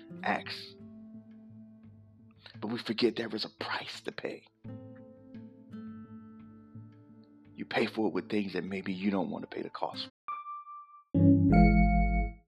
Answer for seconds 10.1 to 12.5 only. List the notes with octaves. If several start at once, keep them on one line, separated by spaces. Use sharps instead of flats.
D6
G2 E3 C#4
G#1 E3 G#3 F5 C#7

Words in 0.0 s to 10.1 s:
acts. But we forget there is a price to pay. You pay for it with things that maybe you don't want to pay the cost